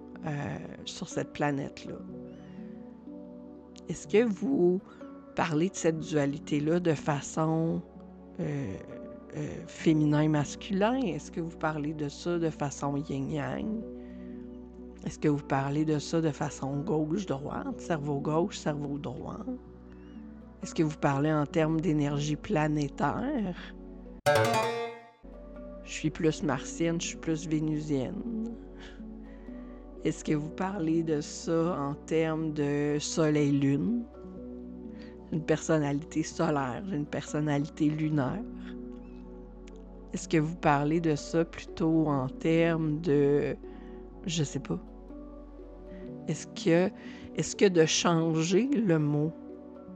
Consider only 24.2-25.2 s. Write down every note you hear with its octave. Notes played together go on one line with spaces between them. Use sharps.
D3
A2
A#3
A3
A#3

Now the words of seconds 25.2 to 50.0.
Je suis plus martienne, je suis plus vénusienne. Est-ce que vous parlez de ça en termes de soleil-lune? une personnalité solaire, une personnalité lunaire. Est-ce que vous parlez de ça plutôt en termes de... Je sais pas. Est-ce que, est-ce que de changer le mot